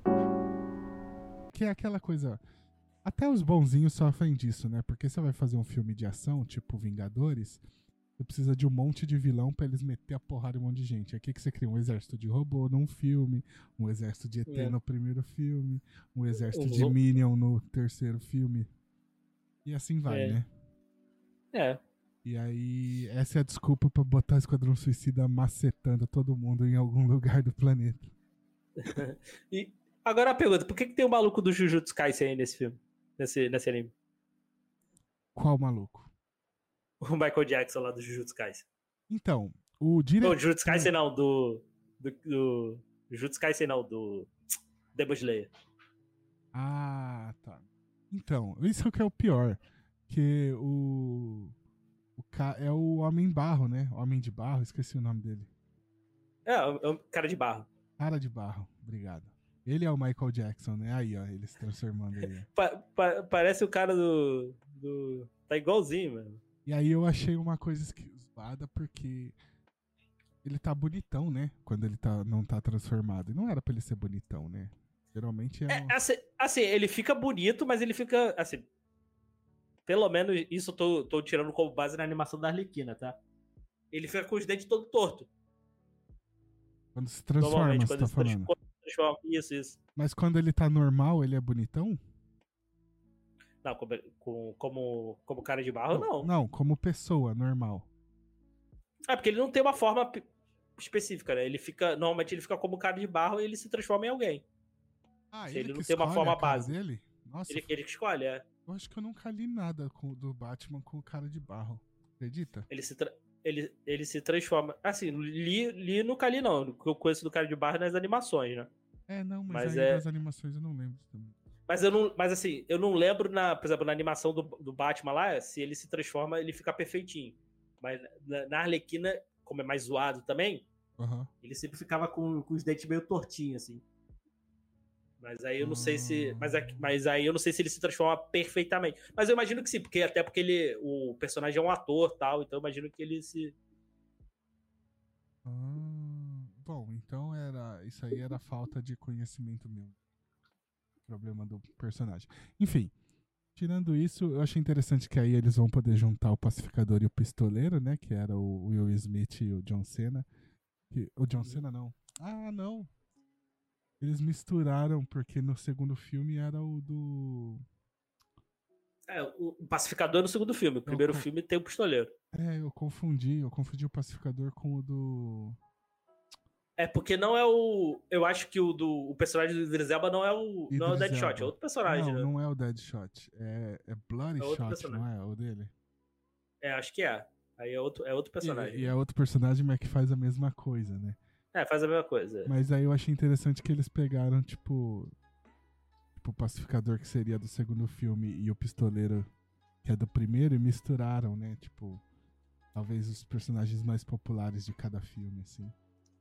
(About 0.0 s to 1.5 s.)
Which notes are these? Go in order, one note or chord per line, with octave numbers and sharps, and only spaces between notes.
A2 G3 C#4 F#4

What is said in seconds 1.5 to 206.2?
Que é aquela coisa. Até os bonzinhos sofrem disso, né? Porque você vai fazer um filme de ação, tipo Vingadores, você precisa de um monte de vilão pra eles meter a porrada em um monte de gente. Aqui que você cria um exército de robô num filme, um exército de ET É. no primeiro filme, um exército de Minion no terceiro filme. E assim vai, É. né? É. E aí, essa é a desculpa pra botar Esquadrão Suicida macetando todo mundo em algum lugar do planeta. E agora a pergunta: por que, que tem o maluco do Jujutsu Kaisen aí nesse filme? Nesse, nesse anime? Qual maluco? O Michael Jackson lá do Jujutsu Kaisen. Então, o diretor. Jujutsu Kaisen não, do. Do. do Jujutsu Kaisen não, do. Demon Slayer. Ah, tá. Então, isso que é o pior. Que o. O ca... É o Homem Barro, né? Homem de Barro, esqueci o nome dele. É, é um cara de barro. Cara de Barro, obrigado. Ele é o Michael Jackson, né? Aí, ó, ele se transformando aí. Pa- pa- parece o cara do. do. Tá igualzinho, mano. E aí eu achei uma coisa esquisada porque ele tá bonitão, né? Quando ele tá, não tá transformado. E não era pra ele ser bonitão, né? Geralmente é. um- É, assim, assim, ele fica bonito, mas ele fica. Assim. Pelo menos isso eu tô, tô tirando como base na animação da Arlequina, tá? Ele fica com os dentes todo torto. Quando se transforma, você quando tá ele se falando. transforma. Isso, isso. Mas quando ele tá normal, ele é bonitão? Não, como, com- como, como cara de barro, não. Não, como pessoa, normal. É porque ele não tem uma forma específica, né? Ele fica. Normalmente ele fica como cara de barro e ele se transforma em alguém. Ah, Se ele não tem uma forma base. dele? Nossa, Ele, ele que escolhe, é. eu acho que eu nunca li nada com- do Batman com o cara de barro. Acredita? Ele se, ele, ele se transforma. Assim, li, li nunca li, não. O que eu conheço do cara de barro nas animações, né? É, não, mas, Mas aí é- das animações eu não lembro também. Mas eu não. Mas assim, eu não lembro, na, por exemplo, na animação do, do Batman lá, se ele se transforma, ele fica perfeitinho. Mas na, na Arlequina, como é mais zoado também, Aham. ele sempre ficava com, com os dentes meio tortinhos, assim. Mas aí eu não sei se. Mas, aqui- mas aí eu não sei se ele se transforma perfeitamente. Mas eu imagino que sim, porque até porque ele. O personagem é um ator tal, então eu imagino que ele se. Ah, bom, então era. Isso aí era falta de conhecimento meu. Problema do personagem. Enfim, tirando isso, eu achei interessante que aí eles vão poder juntar o pacificador e o pistoleiro, né? Que era o Will Smith e o John Cena. O John Cena não. Ah, não. Eles misturaram, porque no segundo filme era o do. É, o pacificador no segundo filme. O primeiro co- filme tem o pistoleiro. É, eu confundi. Eu confundi o pacificador com o do. É, porque não é o. Eu acho que o do. O personagem do Idris Elba não é o. não é o Deadshot, é outro personagem, não, né? não é o Deadshot. É, é Bloody É não é? O dele? É, acho que é. Aí é outro, é outro personagem. E, e é outro personagem, mas que faz a mesma coisa, né? É, faz a mesma coisa. Mas aí eu achei interessante que eles pegaram, tipo. Tipo, o pacificador que seria do segundo filme e o pistoleiro que é do primeiro e misturaram, né? Tipo. Talvez os personagens mais populares de cada filme, assim.